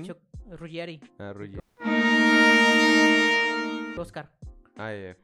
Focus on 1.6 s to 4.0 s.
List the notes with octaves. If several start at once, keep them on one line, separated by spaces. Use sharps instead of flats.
A3 A#3 D#4 A#4